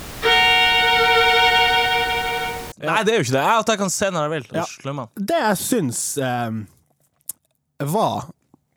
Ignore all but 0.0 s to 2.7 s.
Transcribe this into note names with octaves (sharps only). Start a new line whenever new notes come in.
A#4 F#5